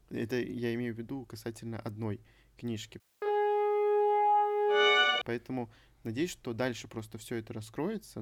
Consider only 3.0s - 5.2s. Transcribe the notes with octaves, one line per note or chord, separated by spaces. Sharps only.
G#4
D5 F#5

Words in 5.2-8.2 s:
Поэтому Надеюсь, что дальше просто все это раскроется.